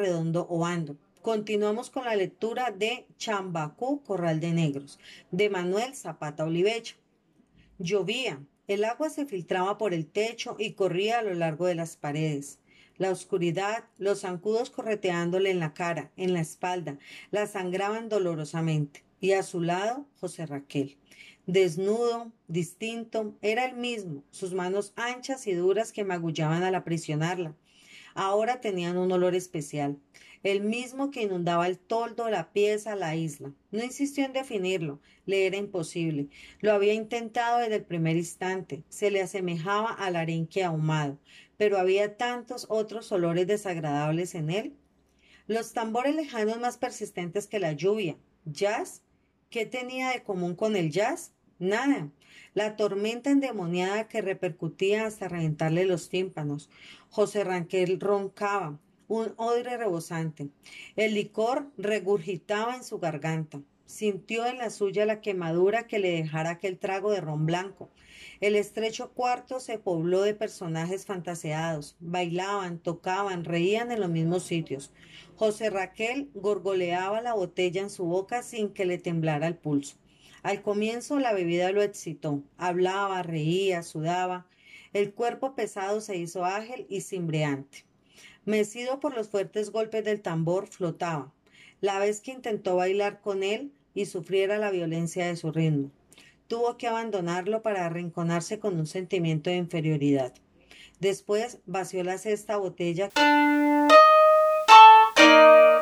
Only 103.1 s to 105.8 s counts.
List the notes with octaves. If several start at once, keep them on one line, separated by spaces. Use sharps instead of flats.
D4
D#5
A4 A5 A#5 C#6
A#3 D#4 D5 D#5